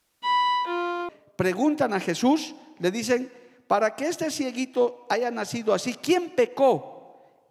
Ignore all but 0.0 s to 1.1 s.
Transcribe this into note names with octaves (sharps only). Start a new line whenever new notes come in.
B5
F4